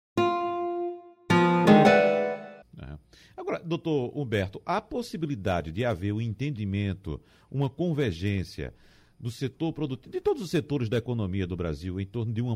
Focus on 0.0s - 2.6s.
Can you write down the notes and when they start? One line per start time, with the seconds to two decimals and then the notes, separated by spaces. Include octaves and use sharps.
0.17 F4
1.30 F3 B3
1.67 D3 D#3 G#3 D#4 G#4
1.85 B4 D5 E5 F#5